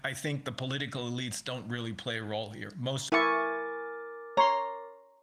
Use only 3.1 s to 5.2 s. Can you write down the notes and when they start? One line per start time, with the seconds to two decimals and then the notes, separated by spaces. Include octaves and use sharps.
3.12 E4 A#4 G#5 C#6 D6 A6
4.37 C#5 A#5 C6